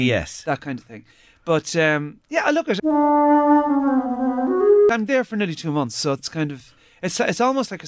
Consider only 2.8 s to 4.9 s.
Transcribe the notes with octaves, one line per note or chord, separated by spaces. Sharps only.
D#4
D4
C#4
C#4
C4
B3
B3
C4
B3
C4
F#4
G#4
G#4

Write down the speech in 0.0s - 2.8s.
Yes. That kind of thing. But um, yeah, I look at.